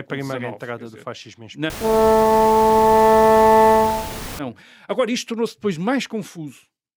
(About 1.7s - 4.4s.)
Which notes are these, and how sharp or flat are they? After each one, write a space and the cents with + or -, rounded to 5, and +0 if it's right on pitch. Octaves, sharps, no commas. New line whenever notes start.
A3 +0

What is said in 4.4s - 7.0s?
Não. Agora, isto tornou-se depois mais confuso,